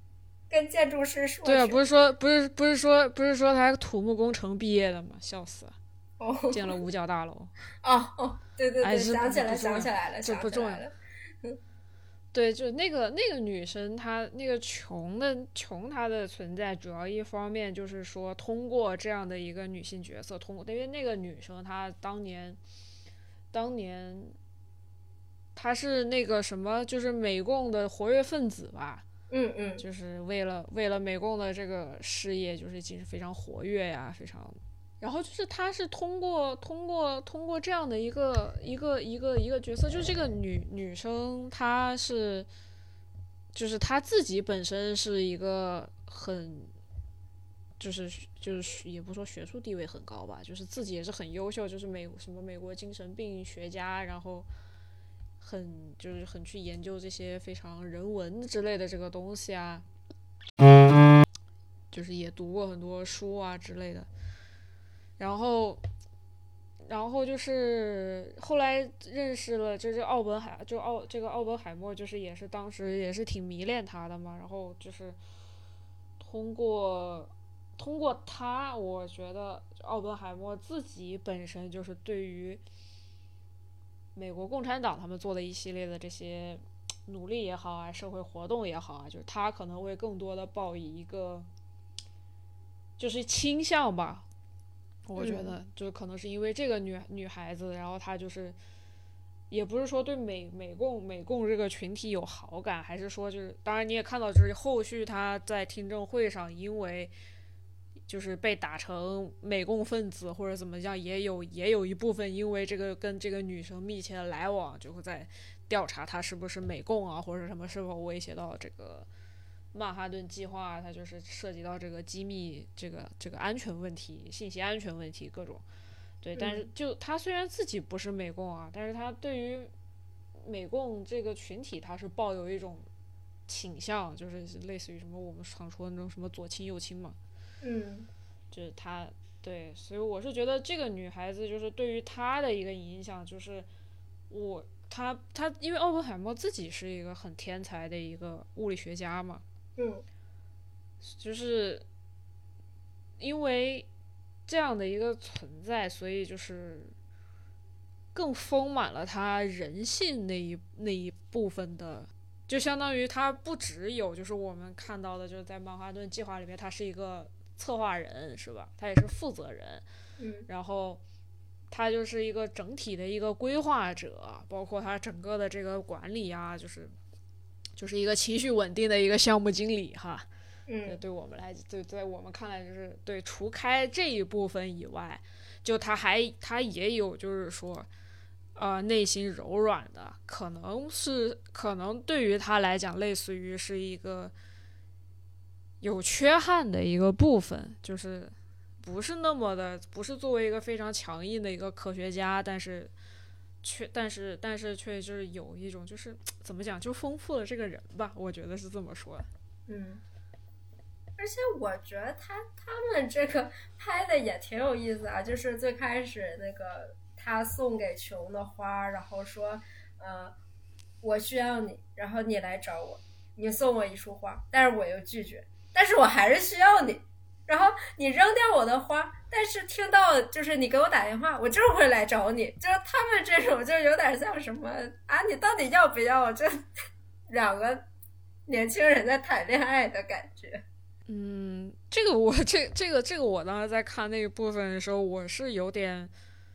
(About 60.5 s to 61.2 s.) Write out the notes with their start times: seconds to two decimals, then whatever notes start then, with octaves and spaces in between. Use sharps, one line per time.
60.60 C#3
60.94 D3